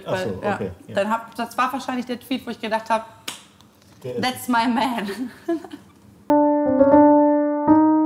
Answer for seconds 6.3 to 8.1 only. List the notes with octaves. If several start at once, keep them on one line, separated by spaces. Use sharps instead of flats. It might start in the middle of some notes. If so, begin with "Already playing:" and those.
Already playing: D4
C4
C#4
D4
D#4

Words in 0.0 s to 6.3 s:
Ach Weil, so, okay, ja, ja. Dann hab, das war wahrscheinlich der Tweet, wo ich gedacht habe, That's my man.